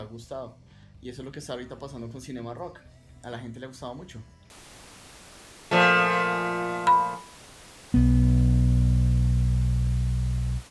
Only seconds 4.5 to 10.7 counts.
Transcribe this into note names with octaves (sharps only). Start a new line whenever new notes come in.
A#2 F3 A3
B5
B1 B3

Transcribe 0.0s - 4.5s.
ha gustado. Y eso es lo que está ahorita pasando con Cinema Rock. A la gente le ha gustado mucho.